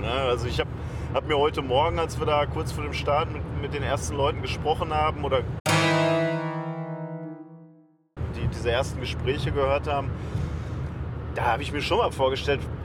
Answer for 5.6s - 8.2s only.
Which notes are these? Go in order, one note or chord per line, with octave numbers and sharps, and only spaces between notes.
D#3 E3